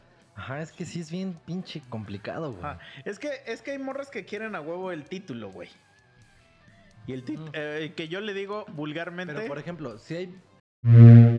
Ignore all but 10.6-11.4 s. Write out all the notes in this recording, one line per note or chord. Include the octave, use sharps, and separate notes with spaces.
A#2